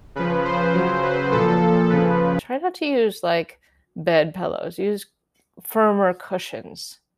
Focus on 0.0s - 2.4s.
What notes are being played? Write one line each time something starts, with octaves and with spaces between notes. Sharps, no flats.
C#3 F3 B4
C5
C#3 F#3
B4
A#2 F3 A4
C#3 F3 B4